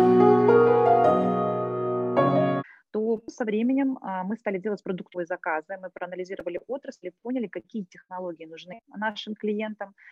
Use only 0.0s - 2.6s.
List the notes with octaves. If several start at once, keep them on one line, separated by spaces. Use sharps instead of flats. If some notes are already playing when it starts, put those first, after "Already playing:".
Already playing: B2 F#3 F#4
G#4
A#4
B4
F5
B2 F#3 D#5
C#3 F#3 C#5
D#5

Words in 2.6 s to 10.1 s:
то со временем а, мы стали делать продуктовые заказы, мы проанализировали отрасль и поняли, какие технологии нужны нашим клиентам,